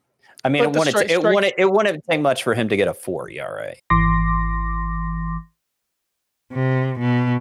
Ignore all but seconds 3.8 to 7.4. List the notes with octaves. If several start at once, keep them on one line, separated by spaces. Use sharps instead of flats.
G#1 E3 C6 D6 A#6
C3
B2